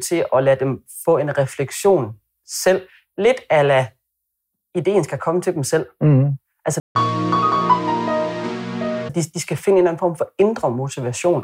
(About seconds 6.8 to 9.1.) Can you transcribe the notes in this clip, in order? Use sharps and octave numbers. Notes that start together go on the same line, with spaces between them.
A#2 F3 A#3 D#4 C#6
C#6
D#6
C#6
B5
A#5
D#5
B2 F#3 A#3
D#5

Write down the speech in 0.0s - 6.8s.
til at lade dem få en refleksion selv. Lidt ala ideen skal komme til dem selv. Mm. Altså,